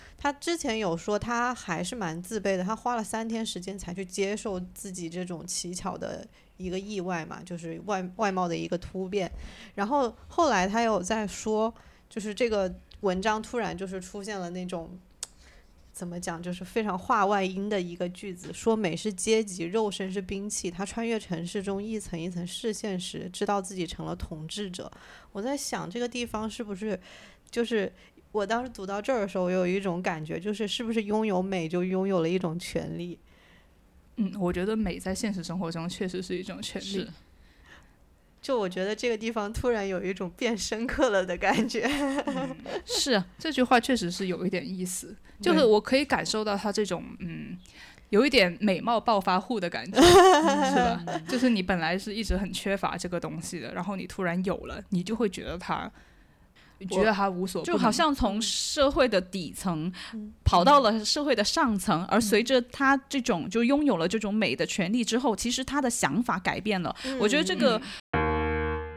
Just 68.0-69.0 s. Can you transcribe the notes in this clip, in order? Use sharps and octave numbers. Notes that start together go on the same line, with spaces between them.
D#2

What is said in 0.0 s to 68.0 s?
他之前有说他还是蛮自卑的，他花了三天时间才去接受自己这种奇巧的一个意外嘛，就是外外貌的一个突变，然后后来他有在说，就是这个。文章突然就是出现了那种。怎么讲？就是非常话外音的一个句子，说美是阶级，肉身是兵器。他穿越城市中一层一层视线时，知道自己成了统治者。我在想，这个地方是不是就是我当时读到这儿的时候，我有一种感觉，就是是不是拥有美就拥有了一种权利？嗯，我觉得美在现实生活中确实是一种权利。就我觉得这个地方突然有一种变深刻了的感觉，是这句话确实是有一点意思，就是我可以感受到他这种嗯，有一点美貌暴发户的感觉， 是吧？就是你本来是一直很缺乏这个东西的，然后你突然有了，你就会觉得他。觉得他无所，就好像从社会的底层跑到了社会的上层，而随着他这种就拥有了这种美的权利之后，其实他的想法改变了。我觉得这个